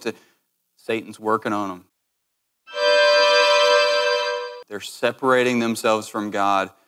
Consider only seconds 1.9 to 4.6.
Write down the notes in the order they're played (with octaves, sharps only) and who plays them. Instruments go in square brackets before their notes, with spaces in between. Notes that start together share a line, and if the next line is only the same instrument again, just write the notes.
[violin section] B4 D5 C6 E6 G6